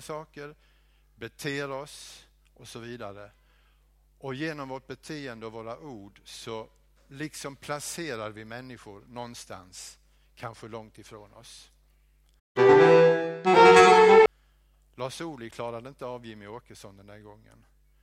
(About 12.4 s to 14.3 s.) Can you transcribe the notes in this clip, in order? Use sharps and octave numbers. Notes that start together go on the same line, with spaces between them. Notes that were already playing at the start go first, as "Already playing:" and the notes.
B2 G4
D3
E3
F#3
F3 A#4
F#3
F#3
F#3 A4
G3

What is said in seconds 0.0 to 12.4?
saker, beter oss och så vidare. Och genom vårt beteende och våra ord så liksom placerar vi människor någonstans, kanske långt ifrån oss.